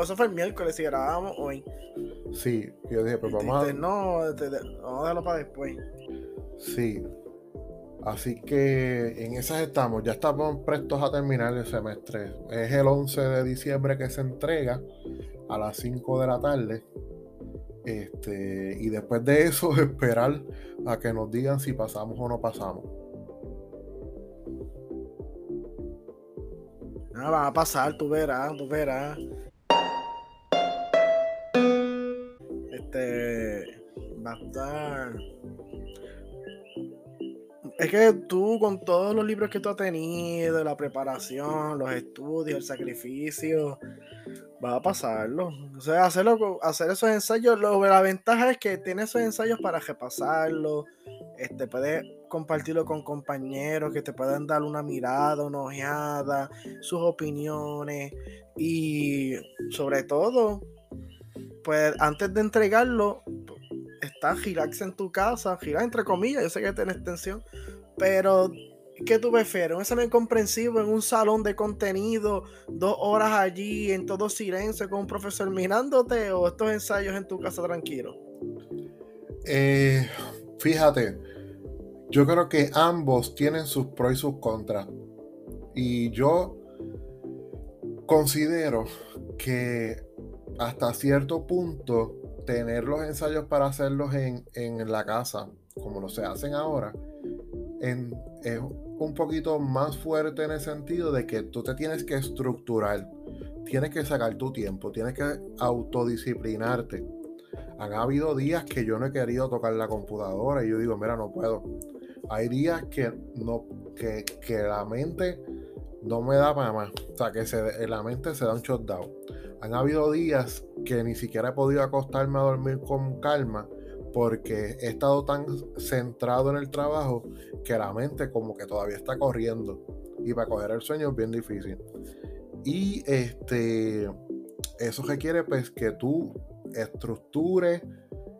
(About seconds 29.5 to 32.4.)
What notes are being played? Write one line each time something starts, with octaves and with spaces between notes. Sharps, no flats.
A#5
F5
E5
B3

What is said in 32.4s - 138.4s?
Este va a estar es que tú, con todos los libros que tú has tenido, la preparación, los estudios, el sacrificio, vas a pasarlo. O sea, hacerlo, hacer esos ensayos, lo, la ventaja es que tienes esos ensayos para repasarlo. Este, puedes compartirlo con compañeros que te pueden dar una mirada, una ojeada, sus opiniones. Y sobre todo, pues antes de entregarlo, está Girax en tu casa, Girax entre comillas, yo sé que tiene extensión, pero ¿qué tú prefieres? ¿Un examen comprensivo en un salón de contenido, dos horas allí en todo silencio con un profesor mirándote o estos ensayos en tu casa tranquilo? Eh, fíjate, yo creo que ambos tienen sus pros y sus contras. Y yo considero que hasta cierto punto tener los ensayos para hacerlos en, la casa, como lo se hacen ahora, es un poquito más fuerte en el sentido de que tú te tienes que estructurar, tienes que sacar tu tiempo, tienes que autodisciplinarte. Han habido días que yo no he querido tocar la computadora y yo digo, mira, no puedo. Hay días que, no, que, que la mente no me da para más. O sea, que se, la mente se da un shutdown. Han habido días que ni siquiera he podido acostarme a dormir con calma porque he estado tan centrado en el trabajo que la mente como que todavía está corriendo y para coger el sueño es bien difícil. Y este eso requiere pues que tú estructures